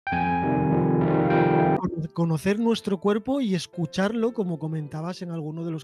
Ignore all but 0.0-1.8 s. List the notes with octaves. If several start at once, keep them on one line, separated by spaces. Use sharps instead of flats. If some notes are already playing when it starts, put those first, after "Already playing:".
G5
F2 G#5
C3 D#3 G3
F2
C3 D#3 G3
F5
F2 G5
C3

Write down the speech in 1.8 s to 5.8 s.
conocer nuestro cuerpo y escucharlo, como comentabas en alguno de los